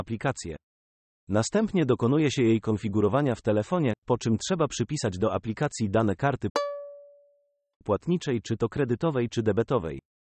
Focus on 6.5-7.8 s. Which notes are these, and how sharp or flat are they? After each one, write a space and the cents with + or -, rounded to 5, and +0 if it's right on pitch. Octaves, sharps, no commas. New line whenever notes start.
D5 -40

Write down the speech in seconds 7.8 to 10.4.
płatniczej, czy to kredytowej, czy debetowej.